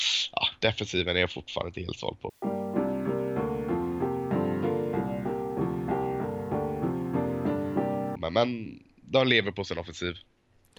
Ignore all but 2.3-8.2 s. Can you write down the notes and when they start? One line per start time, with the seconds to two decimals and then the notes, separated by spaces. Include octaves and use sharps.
2.42 G2 G3 A#3 G4
2.73 C2 C3 G3 D4 F4
3.05 C3 G3 A#3
3.36 D2 D3 A#3 D4
3.68 F2 F3 C4 F4
4.00 C3 A#3 G4
4.31 G2 D3 F3 C4
4.62 D3 A#3 F4
4.93 C2 A#2 G3
5.25 C3 A#3 G4
5.57 D2 C3 F3
5.88 C2 C3 A#3 G4
6.20 G2 D3 A#3
6.51 D2 D3 A#3 D4 G4
6.82 C3 F3 C4
7.13 F2 C3 F3 A#3 D4
7.45 G2 D3 G3 D4
7.76 C3 G3 A#3 D4 G4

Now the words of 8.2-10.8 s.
Men, men de lever på sin offensiv.